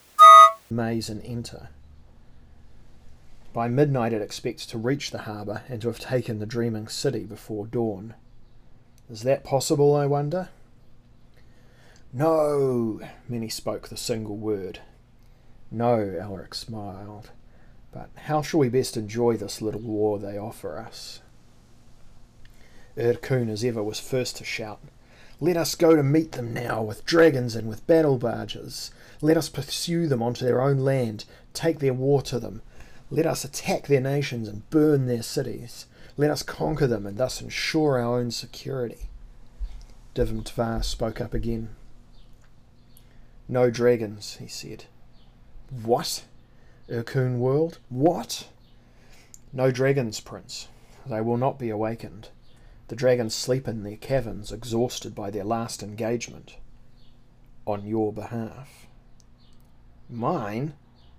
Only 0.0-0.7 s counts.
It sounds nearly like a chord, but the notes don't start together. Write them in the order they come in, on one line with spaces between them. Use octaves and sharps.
D#6 E5 C#6